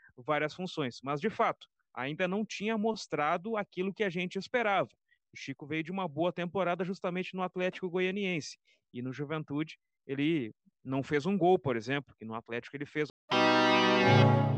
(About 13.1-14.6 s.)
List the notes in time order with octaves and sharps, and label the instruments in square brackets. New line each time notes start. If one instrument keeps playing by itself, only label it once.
[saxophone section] B2 [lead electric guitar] G3 [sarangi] D#4
[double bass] A2 C#3 [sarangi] C#4